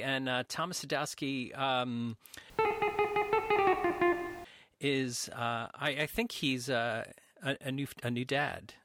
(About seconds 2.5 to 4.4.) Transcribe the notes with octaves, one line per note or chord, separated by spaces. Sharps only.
A4
G#4
G#4
G#4
G#4
A4
G#4
G4
F#4
F4
F4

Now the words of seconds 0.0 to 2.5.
And uh, Thomas Sadoski um,